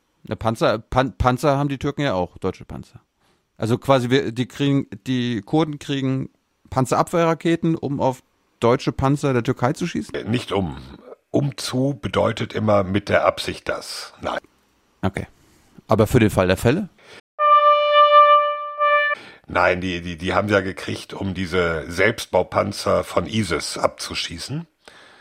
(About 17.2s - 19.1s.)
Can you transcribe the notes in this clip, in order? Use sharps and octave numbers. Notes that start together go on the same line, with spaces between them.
D5
D5